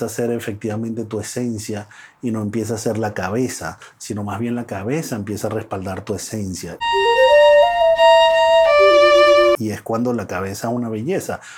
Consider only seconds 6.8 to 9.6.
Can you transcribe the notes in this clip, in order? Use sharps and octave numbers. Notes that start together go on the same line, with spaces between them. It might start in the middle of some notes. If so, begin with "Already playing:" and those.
Already playing: A#5
G4
A#4
C5
D5
F5
E5
E5 A#5
A#5
D5
G4
F4
F4
F4
F4
F4